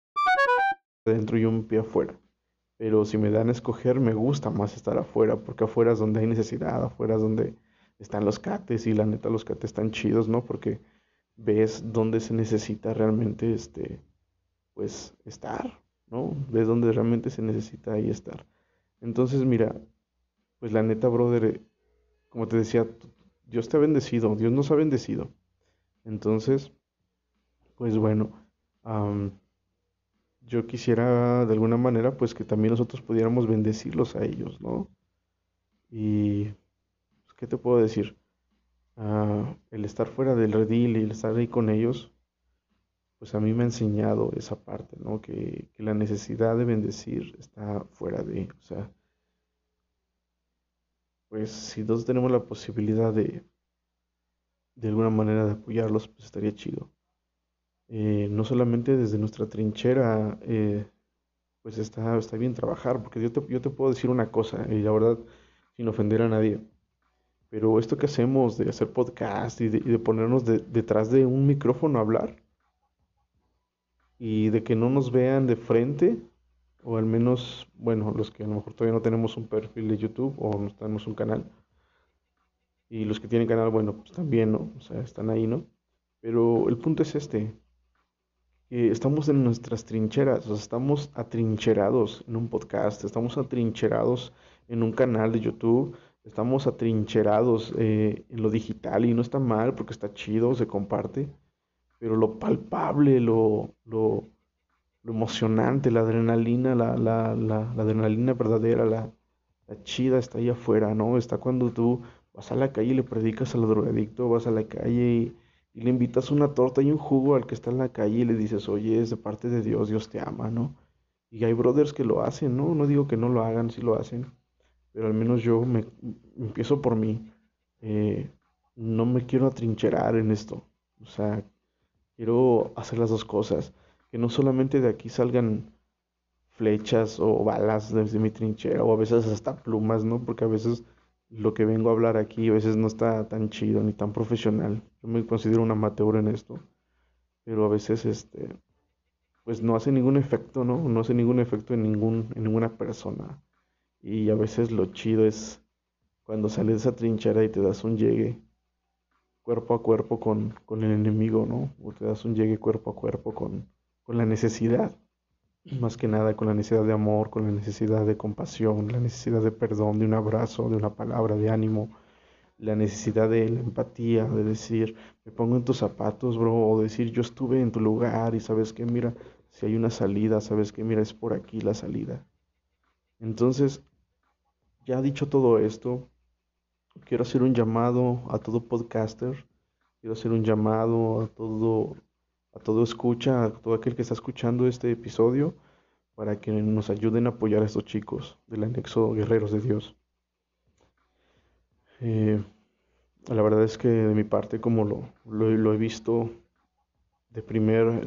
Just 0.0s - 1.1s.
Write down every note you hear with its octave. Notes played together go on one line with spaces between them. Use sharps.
D6
F#5
C#5
B4
G5